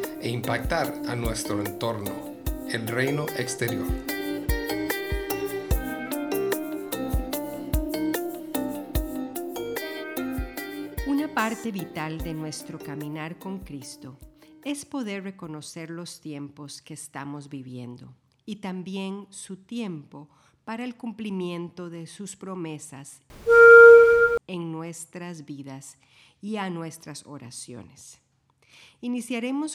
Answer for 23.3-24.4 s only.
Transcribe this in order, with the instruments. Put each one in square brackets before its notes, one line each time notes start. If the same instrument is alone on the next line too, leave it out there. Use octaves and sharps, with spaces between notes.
[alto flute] A#4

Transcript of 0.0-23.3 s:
e impactar a nuestro entorno, el reino exterior. Una parte vital de nuestro caminar con Cristo es poder reconocer los tiempos que estamos viviendo y también su tiempo para el cumplimiento de sus promesas